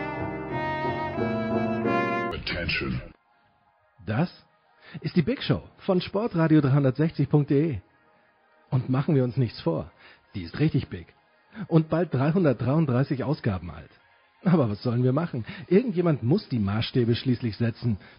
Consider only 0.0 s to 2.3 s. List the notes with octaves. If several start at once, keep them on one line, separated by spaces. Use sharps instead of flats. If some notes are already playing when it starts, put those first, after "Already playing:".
Already playing: C2 C3 D#3 D4
C2 C3 D#3
F#1 F2 C#3 D#4
F#1 F2 C#3
B1 A2 F3 A#3 E4
B1 A2 F3 A#3
B2 G3 A#3 C#4 F4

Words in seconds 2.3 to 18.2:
Attention. Das ist die Big Show von Sportradio 360.de. Und machen wir uns nichts vor, die ist richtig big. Und bald 333 Ausgaben alt. Aber was sollen wir machen? Irgendjemand muss die Maßstäbe schließlich setzen,